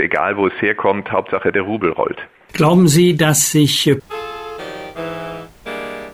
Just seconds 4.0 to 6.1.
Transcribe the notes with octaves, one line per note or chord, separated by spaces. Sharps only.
F4 G#4 A4
D#3 F3 F#3 G4 D5
G#2 E3
E3 G3 G#3 A#3 D4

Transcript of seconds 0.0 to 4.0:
egal, wo es herkommt, Hauptsache der Rubel rollt. Glauben Sie, dass sich